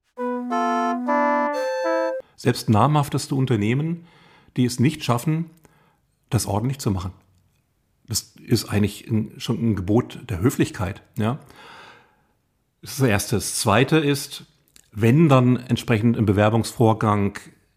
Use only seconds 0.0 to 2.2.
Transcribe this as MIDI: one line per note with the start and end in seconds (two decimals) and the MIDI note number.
0.18 1.45 59
0.18 0.38 71
0.51 0.94 65
0.51 0.91 69
1.08 1.61 62
1.08 1.47 64
1.53 2.16 72
1.53 2.09 81
1.85 2.09 64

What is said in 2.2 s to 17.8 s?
Selbst namhafteste Unternehmen, die es nicht schaffen, das ordentlich zu machen. Das ist eigentlich schon ein Gebot der Höflichkeit. Ja? Das ist das Erste. Das Zweite ist, wenn dann entsprechend ein Bewerbungsvorgang